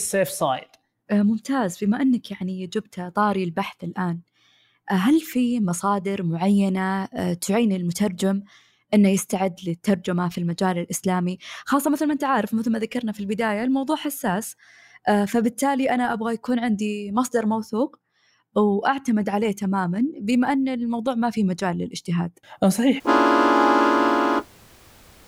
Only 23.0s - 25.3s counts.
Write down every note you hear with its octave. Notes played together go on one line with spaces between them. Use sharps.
A#3 C#4 D4 E4 F4 G#4